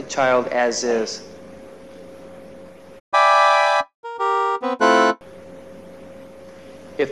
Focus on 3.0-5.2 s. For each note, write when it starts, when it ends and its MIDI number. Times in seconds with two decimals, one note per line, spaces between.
3.14 3.80 74
3.14 3.80 76
3.14 3.80 79
3.14 3.80 80
3.14 3.80 83
3.14 3.80 86
4.04 4.17 70
4.19 4.55 67
4.19 4.55 70
4.62 4.73 59
4.62 4.73 60
4.81 5.10 57
4.81 5.10 60
4.81 5.10 64
4.81 5.10 65
4.81 5.10 69
4.81 5.10 90